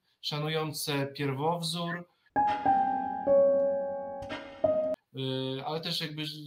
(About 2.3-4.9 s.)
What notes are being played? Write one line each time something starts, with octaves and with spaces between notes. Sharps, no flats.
G#5
G5
C#5
D#5